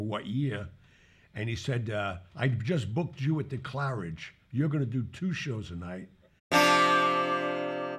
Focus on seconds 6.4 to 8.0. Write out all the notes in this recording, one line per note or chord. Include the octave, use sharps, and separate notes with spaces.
C3 F3 D4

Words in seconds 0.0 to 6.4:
what year. and he said, uh, "I just booked you at the Claridge. You're going to do two shows a night,